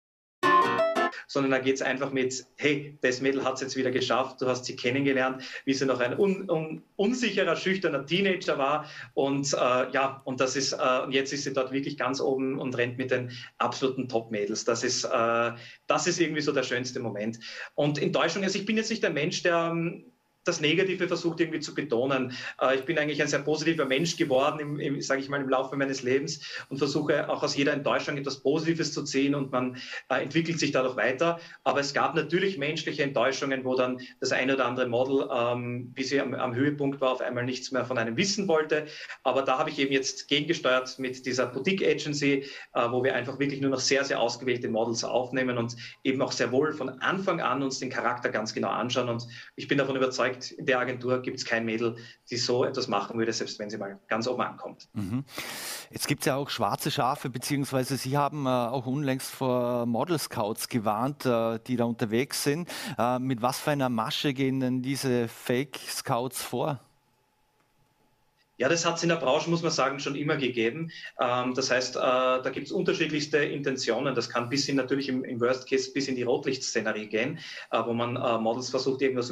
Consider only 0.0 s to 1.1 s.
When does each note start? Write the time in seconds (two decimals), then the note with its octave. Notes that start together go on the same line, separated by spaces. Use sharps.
0.43 F3 A#3 D4 F4 F#4
0.62 A#2 F#3 B3 G4 A#4
0.78 E5
0.95 A3 B3 C4 F4 G#4 A4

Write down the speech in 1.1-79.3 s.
sondern da geht es einfach mit, hey, das Mädel hat es jetzt wieder geschafft, du hast sie kennengelernt, wie sie noch ein un, un, unsicherer, schüchterner Teenager war und äh, ja, und das ist, äh, jetzt ist sie dort wirklich ganz oben und rennt mit den absoluten Top-Mädels. Das ist, äh, das ist irgendwie so der schönste Moment. Und Enttäuschung, also ich bin jetzt nicht der Mensch, der ähm, das Negative versucht irgendwie zu betonen. Äh, ich bin eigentlich ein sehr positiver Mensch geworden, im, im sage ich mal, im Laufe meines Lebens und versuche auch aus jeder Enttäuschung etwas Positives zu ziehen und man äh, entwickelt sich dadurch weiter. Aber es gab natürlich menschliche Enttäuschungen, wo dann das eine oder andere Model, ähm, bis sie am, am Höhepunkt war, auf einmal nichts mehr von einem wissen wollte. Aber da habe ich eben jetzt gegengesteuert mit dieser Boutique Agency, äh, wo wir einfach wirklich nur noch sehr, sehr ausgewählte Models aufnehmen und eben auch sehr wohl von Anfang an uns den Charakter ganz genau anschauen. Und ich bin davon überzeugt, überzeugt, in der Agentur gibt es kein Mädel, die so etwas machen würde, selbst wenn sie mal ganz oben ankommt. Mhm. Jetzt gibt es ja auch schwarze Schafe, beziehungsweise Sie haben äh, auch unlängst vor Model Scouts gewarnt, äh, die da unterwegs sind. Äh, mit was für einer Masche gehen denn diese Fake Scouts vor? Ja, das hat es in der Branche, muss man sagen, schon immer gegeben. Ähm, das heißt, äh, da gibt es unterschiedlichste Intentionen. Das kann bis hin natürlich im, im Worst Case bis in die Rotlichtszenerie gehen, äh, wo man äh, Models versucht, irgendwas